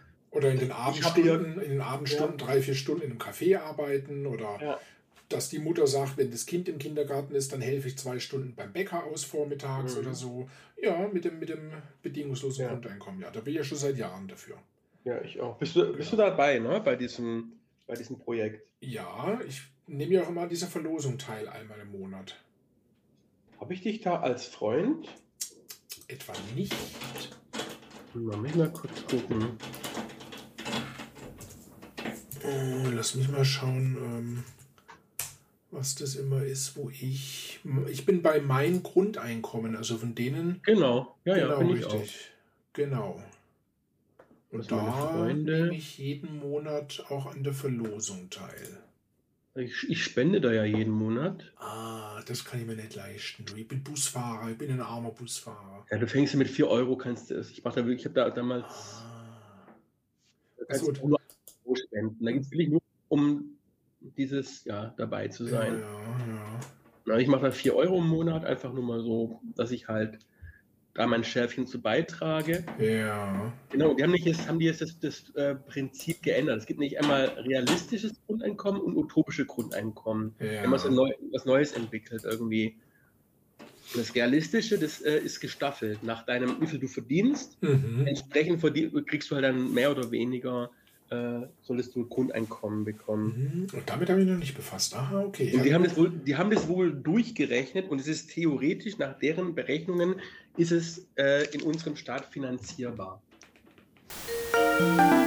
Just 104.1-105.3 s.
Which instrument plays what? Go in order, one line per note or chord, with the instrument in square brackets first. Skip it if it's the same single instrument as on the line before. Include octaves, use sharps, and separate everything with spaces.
[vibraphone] A#4
[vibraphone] D#4 C#5 F5 [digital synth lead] A#4
[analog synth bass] F3 [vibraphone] E4
[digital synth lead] D4 [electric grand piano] G5
[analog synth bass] C4 [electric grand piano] E4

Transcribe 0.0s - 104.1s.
Oder in den Abendstunden, in den Abendstunden drei, vier Stunden in einem Café arbeiten oder dass die Mutter sagt, wenn das Kind im Kindergarten ist, dann helfe ich zwei Stunden beim Bäcker aus vormittags mhm. oder so. Ja, mit dem, mit dem bedingungslosen ja. Grundeinkommen. Ja, da bin ich ja schon seit Jahren dafür. Ja, ich auch. Bist du, bist ja. du dabei, ne, bei diesem, bei diesem Projekt? Ja, ich nehme ja auch immer an dieser Verlosung teil einmal im Monat. Habe ich dich da als Freund? etwa nicht? Moment mal kurz gucken. Oh, lass mich mal schauen, ähm, was das immer ist, wo ich. Ich bin bei meinem Grundeinkommen, also von denen. Genau, ja, genau, ja, bin richtig. Ich auch. Genau. Und da nehme ich jeden Monat auch an der Verlosung teil. Ich, ich, spende da ja jeden Monat. Ah, das kann ich mir nicht leisten. Ich bin Busfahrer, ich bin ein armer Busfahrer. Ja, du fängst mit 4 Euro, kannst du Ich mache da wirklich, ich habe da damals. Ah. Kannst du nur Euro spenden. Da geht es wirklich nur um dieses, ja, dabei zu sein. Ja, ja. ja. ich mache da 4 Euro im Monat, einfach nur mal so, dass ich halt da mein Schärfchen zu beitrage. Ja. Genau, die haben, nicht jetzt, haben die jetzt das, das äh, Prinzip geändert. Es gibt nicht einmal realistisches Grundeinkommen und utopische Grundeinkommen. Ja. Die haben was, Neu was Neues entwickelt irgendwie. Das Realistische, das äh, ist gestaffelt nach deinem, wie viel du verdienst. Mhm. Entsprechend verdien, kriegst du halt dann mehr oder weniger äh, solltest du ein Grundeinkommen bekommen. Mhm. Und damit habe ich noch nicht befasst. Aha, okay. Und die haben, das wohl, die haben das wohl durchgerechnet und es ist theoretisch, nach deren Berechnungen, ist es äh, in unserem Staat finanzierbar.